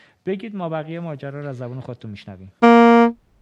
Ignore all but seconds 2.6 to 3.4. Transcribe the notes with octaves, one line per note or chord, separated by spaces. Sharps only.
A#3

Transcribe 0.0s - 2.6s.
بگید ما بقیه ماجرا را از زبان خودتون میشنویم.